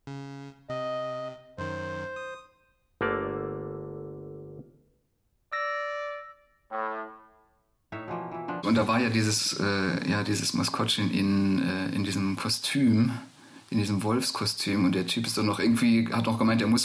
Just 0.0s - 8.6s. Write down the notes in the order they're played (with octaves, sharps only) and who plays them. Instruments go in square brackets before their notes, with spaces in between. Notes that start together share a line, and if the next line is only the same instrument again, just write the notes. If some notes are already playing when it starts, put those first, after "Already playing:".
[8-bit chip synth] C#3
[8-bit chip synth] C3 [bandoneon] D#5
[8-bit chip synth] F#2 D#3 [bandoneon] C5
[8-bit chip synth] D#6
[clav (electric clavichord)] G1 D3 A3 A#3 C#5 D5
[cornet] D5 [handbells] E6 A#6
[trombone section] A2
[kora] A2 D#4 C#5 E5
B2 E3 F3 A#3
E3 E4
D3 F3 D4